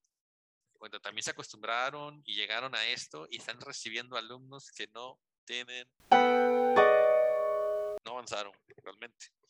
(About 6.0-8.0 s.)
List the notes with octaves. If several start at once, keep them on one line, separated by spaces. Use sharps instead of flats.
B3 A4 B4 F#5 G5
G#4 D5 D#5 F#5 C#6 A6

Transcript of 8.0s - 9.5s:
no avanzaron realmente.